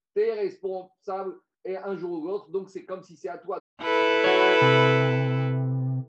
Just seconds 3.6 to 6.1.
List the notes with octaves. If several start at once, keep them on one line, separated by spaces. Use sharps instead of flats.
E4 A4 B4
F#4 C#5
C3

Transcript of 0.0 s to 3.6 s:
tu es responsable et un jour ou l'autre, donc c'est comme si c'est à toi.